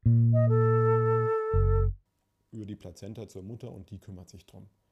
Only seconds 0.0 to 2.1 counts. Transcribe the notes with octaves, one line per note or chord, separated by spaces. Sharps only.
A#2
D#5
A4
F#1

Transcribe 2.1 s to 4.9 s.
über die Plazenta zur Mutter und die kümmert sich drum.